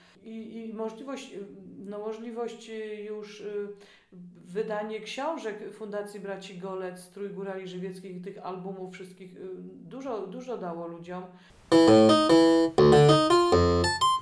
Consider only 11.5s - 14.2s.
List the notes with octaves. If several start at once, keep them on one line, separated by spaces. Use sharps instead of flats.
E3
A2
D#4
E3
D2
D3
D#4
F4
F2
A5
C6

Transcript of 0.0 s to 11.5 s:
I, i możliwość, no możliwość już y, wydanie książek Fundacji Braci Golec, Trójgórali Żywieckich, tych albumów wszystkich, y, dużo, dużo dało ludziom